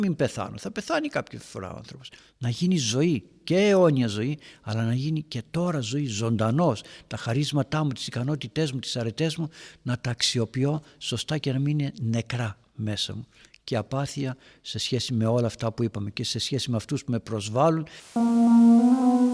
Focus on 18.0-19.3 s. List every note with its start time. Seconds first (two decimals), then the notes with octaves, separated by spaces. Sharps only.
18.16 A#3
18.47 A#3
18.79 B3
18.92 C4
19.02 B3